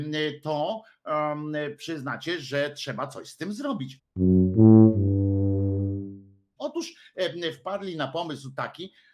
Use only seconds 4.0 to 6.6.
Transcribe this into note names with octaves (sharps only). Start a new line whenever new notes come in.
F#2
A2
G2